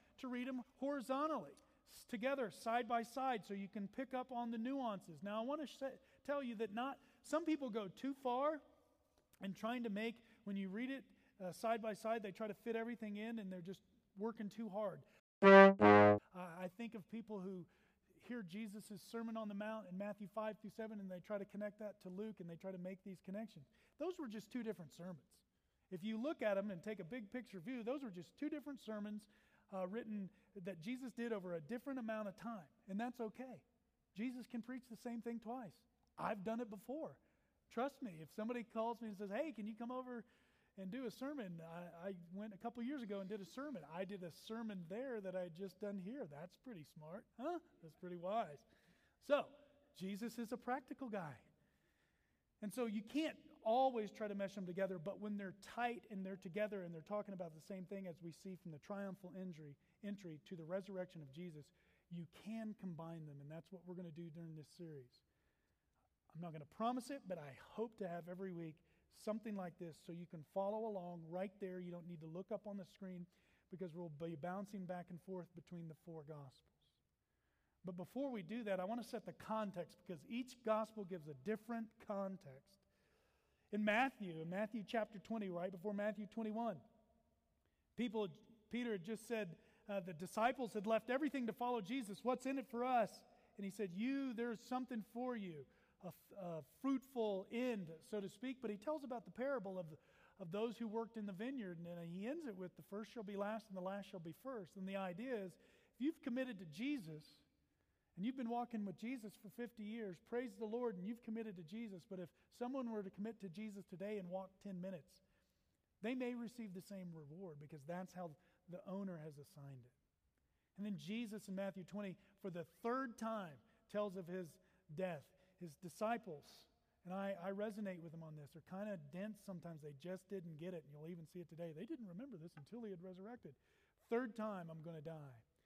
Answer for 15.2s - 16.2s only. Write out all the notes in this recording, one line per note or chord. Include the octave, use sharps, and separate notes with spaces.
G3
G#2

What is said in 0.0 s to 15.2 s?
to read them horizontally, together, side by side, so you can pick up on the nuances. Now, I want to sh- tell you that not some people go too far and trying to make, when you read it uh, side by side, they try to fit everything in and they're just working too hard.